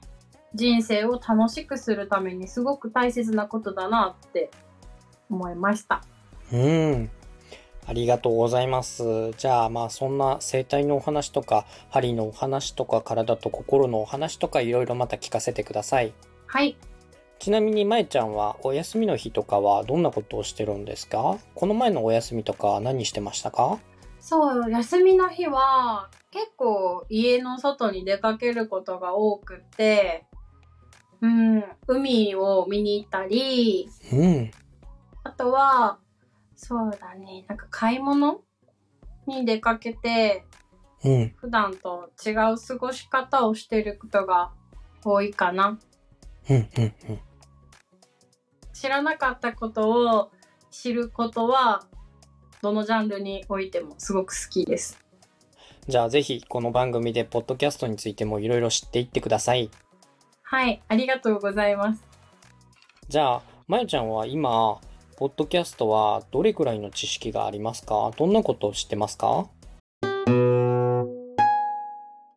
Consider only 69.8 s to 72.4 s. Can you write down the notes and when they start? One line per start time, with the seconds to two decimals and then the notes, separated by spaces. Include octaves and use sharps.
70.03 G4
70.27 B2
71.38 G#5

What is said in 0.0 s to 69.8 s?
人生を楽しくするためにすごく大切なことだなって思いました。うーん。ありがとうございます。じゃあ、まあ、そんな整体のお話とか、針のお話とか、体と心のお話とか、いろいろまた聞かせてください。はい。ちなみに、まえちゃんはお休みの日とかはどんなことをしてるんですか？この前のお休みとか何してましたか？そう、休みの日は結構家の外に出かけることが多くて、うん、海を見に行ったり、うん。あとは、そうだね、なんか買い物に出かけて、うん。普段と違う過ごし方をしてることが多いかな。うん。うん。うん。知らなかったことを知ることは、どのジャンルにおいてもすごく好きです。じゃあぜひこの番組でポッドキャストについてもいろいろ知っていってください。はい、ありがとうございます。じゃあ、まゆちゃんは今、ポッドキャストはどれくらいの知識がありますか？どんなことを知ってますか？